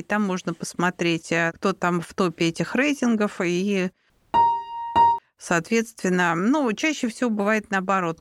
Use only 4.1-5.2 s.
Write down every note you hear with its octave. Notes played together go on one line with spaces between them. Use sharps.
A#5
A#5